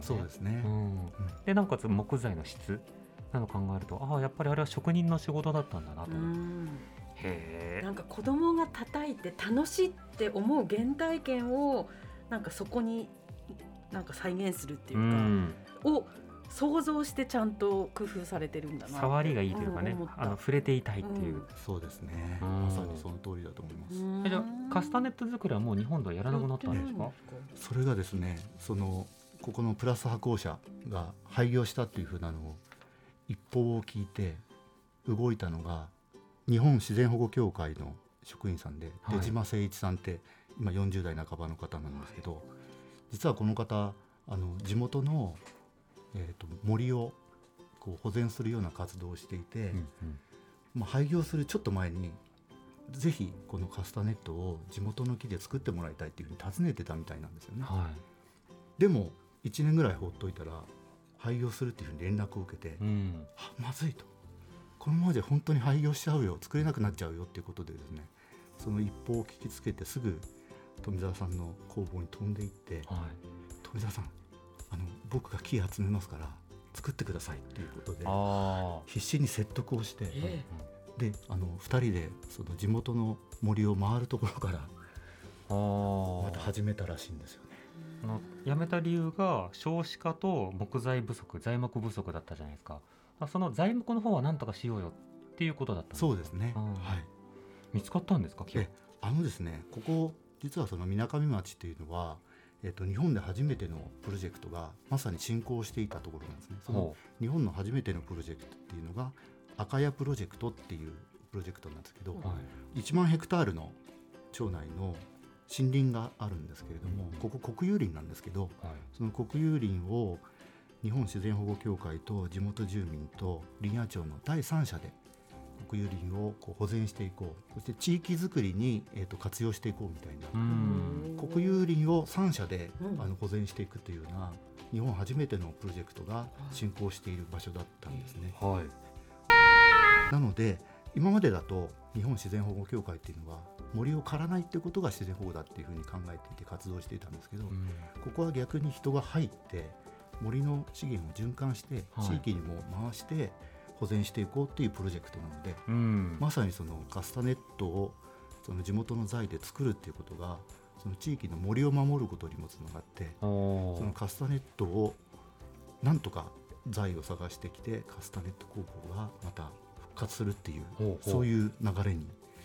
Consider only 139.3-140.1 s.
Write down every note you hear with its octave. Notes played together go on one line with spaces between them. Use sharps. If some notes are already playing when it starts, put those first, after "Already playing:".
Already playing: A#4
A4
G#4